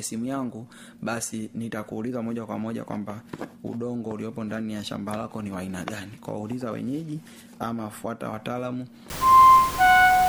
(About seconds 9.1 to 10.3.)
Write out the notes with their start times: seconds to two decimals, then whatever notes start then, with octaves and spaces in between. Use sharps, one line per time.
9.22 C6
9.80 F#5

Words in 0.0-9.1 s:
simu yangu basi nitakuuliza moja kwa moja kwamba udongo uliopo ndani ya shamba lako ni wa gani. Kwauliza wenyeji ama fuata wataalamu